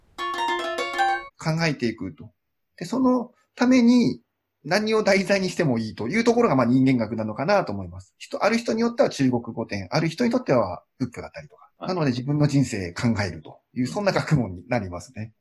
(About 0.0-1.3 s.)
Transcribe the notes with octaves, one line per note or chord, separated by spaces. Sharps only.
F4 C#6
F4 A#5
F4
F4 E5
C#5 F5
F4 G5
C#5